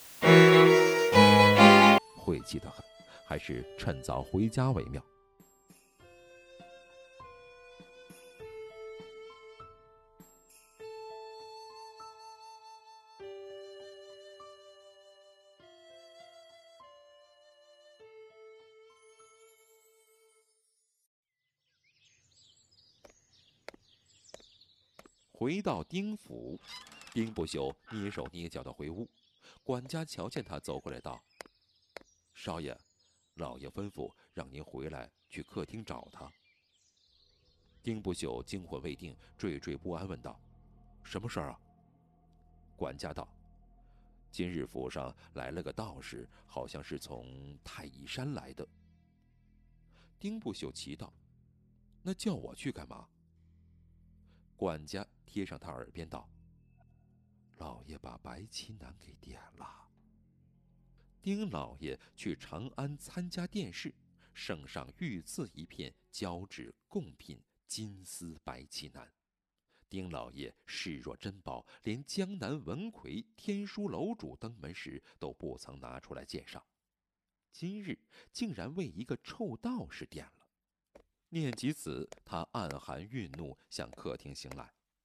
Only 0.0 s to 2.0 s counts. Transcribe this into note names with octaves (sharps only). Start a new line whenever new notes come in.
E3 F#4 A#4 C#5
A#4
G#2 B4 G#5
G#3 C#4 F4 G4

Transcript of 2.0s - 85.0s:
晦气得很，还是趁早回家为妙。”回到丁府，丁不朽蹑手蹑脚的回屋。管家瞧见他走过来，道：“少爷，老爷吩咐让您回来去客厅找他。”丁不朽惊魂未定，惴惴不安，问道：“什么事儿啊？”管家道：“今日府上来了个道士，好像是从太乙山来的。”丁不朽奇道：“那叫我去干嘛？”管家贴上他耳边道：“老爷把白旗南给点了。丁老爷去长安参加殿试，圣上御赐一片交趾贡品金丝白旗南。丁老爷视若珍宝，连江南文魁、天书楼主登门时都不曾拿出来鉴赏，今日竟然为一个臭道士点了。”念及此，他暗含愠怒，向客厅行来。